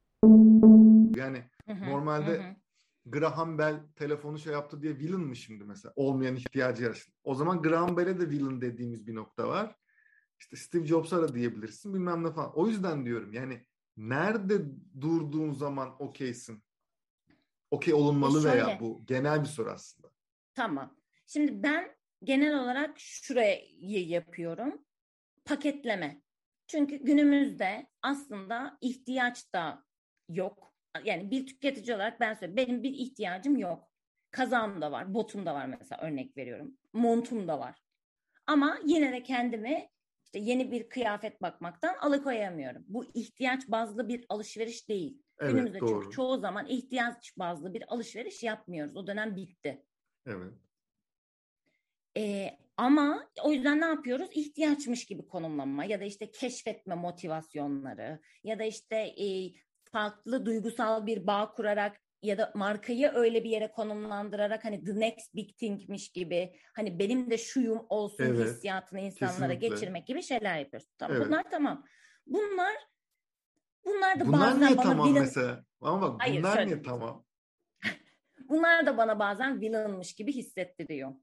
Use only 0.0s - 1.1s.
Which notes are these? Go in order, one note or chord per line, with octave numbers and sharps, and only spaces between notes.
A3
A3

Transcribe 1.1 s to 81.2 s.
Yani Hı hı, Normalde- hı. Graham Bell telefonu şey yaptı diye villain mı şimdi mesela? Olmayan ihtiyacı yarattı. O zaman Graham Bell'e de villain dediğimiz bir nokta var. İşte Steve Jobs'a da diyebilirsin bilmem ne falan. O yüzden diyorum yani nerede durduğun zaman okeysin? Okey olunmalı E şöyle. veya bu genel bir soru aslında. Tamam. Şimdi ben genel olarak şurayı yapıyorum. Paketleme. Çünkü günümüzde aslında ihtiyaç da yok. yani bir tüketici olarak ben söyleyeyim benim bir ihtiyacım yok. Kazağım da var, botum da var mesela örnek veriyorum. Montum da var. Ama yine de kendimi işte yeni bir kıyafet bakmaktan alıkoyamıyorum. Bu ihtiyaç bazlı bir alışveriş değil. Evet, Günümüzde doğru. çünkü çoğu zaman ihtiyaç bazlı bir alışveriş yapmıyoruz. O dönem bitti. Evet. Ee, ama o yüzden ne yapıyoruz? İhtiyaçmış gibi konumlanma ya da işte keşfetme motivasyonları ya da işte e, farklı duygusal bir bağ kurarak ya da markayı öyle bir yere konumlandırarak hani the next big thing'miş gibi hani benim de şuyum olsun evet, hissiyatını insanlara kesinlikle. geçirmek gibi şeyler yapıyoruz. Tamam evet. bunlar tamam. Bunlar bunlar da bunlar bazen niye bana tamam villain... mesela? Ama bak Hayır, bunlar şöyle, niye tamam? Bunlar da bana bazen villainmış gibi hissettiriyor.